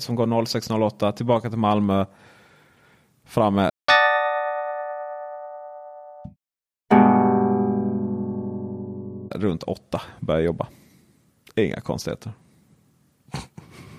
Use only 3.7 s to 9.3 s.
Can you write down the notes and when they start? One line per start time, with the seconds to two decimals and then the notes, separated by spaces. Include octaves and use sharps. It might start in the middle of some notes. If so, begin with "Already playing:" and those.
3.88 D5 F#5 A5 D#6 A6 A#6
6.90 G2 B2 G#3 F#5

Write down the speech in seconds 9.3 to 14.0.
runt 8 börjar jobba. Inga konstigheter.